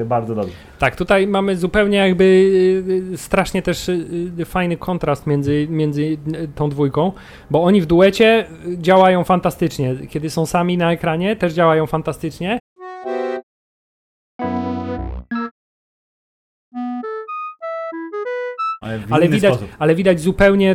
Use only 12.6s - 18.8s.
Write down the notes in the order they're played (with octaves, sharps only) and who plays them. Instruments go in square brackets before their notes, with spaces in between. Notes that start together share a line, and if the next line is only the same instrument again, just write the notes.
[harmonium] F#4
B3 F#4 G4 C5 E5 G5
[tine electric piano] F#2 E4 F#5 [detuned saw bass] B3
[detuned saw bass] B1
[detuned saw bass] A#3 [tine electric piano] E6 G#6
[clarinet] B3
A4
D#6
E5
E4
G#4
B4
E6